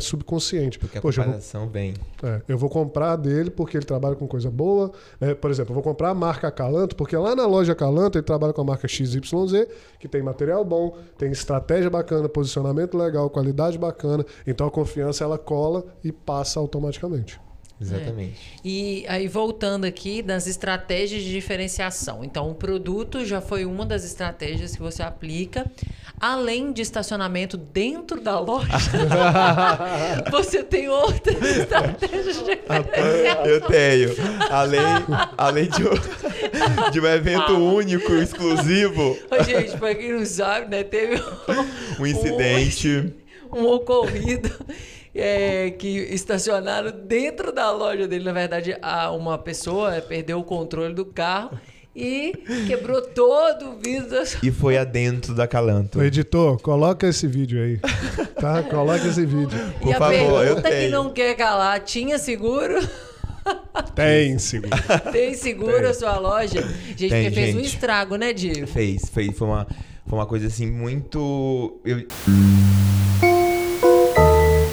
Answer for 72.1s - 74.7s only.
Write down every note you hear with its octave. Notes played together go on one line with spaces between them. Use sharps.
G2
F4 C#7
F4 B4
D#2 A4 D#5 B6